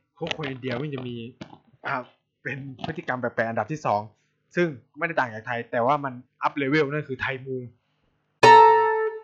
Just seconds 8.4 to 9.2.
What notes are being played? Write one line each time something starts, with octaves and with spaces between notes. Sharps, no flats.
A4 A#5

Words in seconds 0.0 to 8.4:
พวกคนอินเดียมันจะมีอ่าเป็นพฤติกรรมแปลกๆอันดับที่สองซึ่งไม่ได้ต่างจากไทย แต่ว่ามัน up level นั่นคือไทยมุง